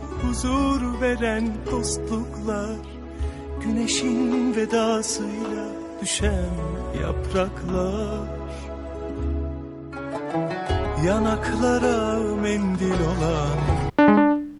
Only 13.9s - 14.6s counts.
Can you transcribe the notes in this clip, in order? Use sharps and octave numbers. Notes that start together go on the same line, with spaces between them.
D4
G#3
D4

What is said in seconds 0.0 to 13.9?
huzur veren dostluklar? Güneşin vedasıyla düşen yapraklar? Yanaklara mendil olan